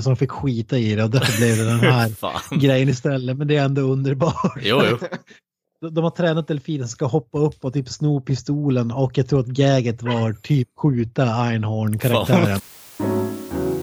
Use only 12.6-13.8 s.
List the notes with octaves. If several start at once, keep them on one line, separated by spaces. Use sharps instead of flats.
G#2 F#3 A3 C#4
E2 C#3 F#3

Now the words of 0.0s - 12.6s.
det så de fick skita i det och därför blev det den här grejen istället. Men det är ändå underbart. Jo, jo. De- har tränat delfinen ska hoppa upp och typ sno pistolen och jag tror att gaget var typ skjuta Einhorn-karaktären.